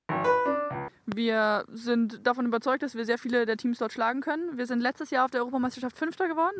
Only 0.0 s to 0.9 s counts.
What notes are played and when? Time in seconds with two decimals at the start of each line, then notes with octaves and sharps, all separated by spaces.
0.09 G#1
0.24 B4
0.46 D4
0.70 C#2